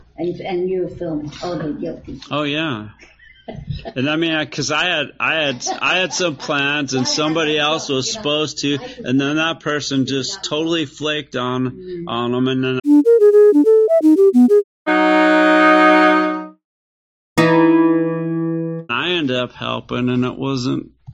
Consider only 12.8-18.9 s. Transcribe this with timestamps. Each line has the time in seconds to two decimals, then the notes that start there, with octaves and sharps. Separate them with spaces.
12.86 D4
13.05 A#4
13.20 G#4
13.32 G#4
13.54 D4
13.65 A4
13.89 E5
14.02 D#4
14.17 G4
14.34 B3
14.49 G#4
14.87 F#3 D#4
17.38 E3 D#4